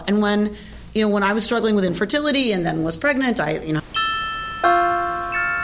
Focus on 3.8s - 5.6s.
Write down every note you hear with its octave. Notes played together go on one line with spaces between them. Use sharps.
E6 A6 E7 G7
F4 C#6 E6 G6
F6 A6 C#7 E7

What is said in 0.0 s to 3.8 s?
And when you know when I was struggling with infertility and then was pregnant, I you know